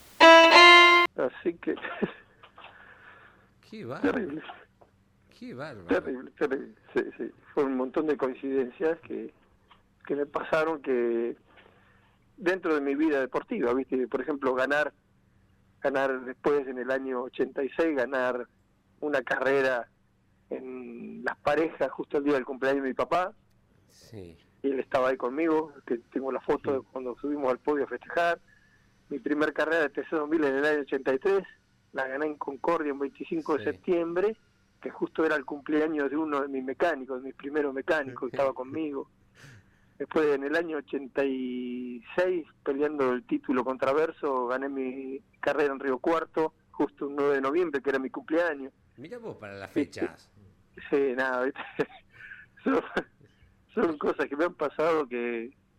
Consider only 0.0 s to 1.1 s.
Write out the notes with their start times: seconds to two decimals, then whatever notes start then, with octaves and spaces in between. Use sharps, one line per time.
0.20 E4
0.52 F4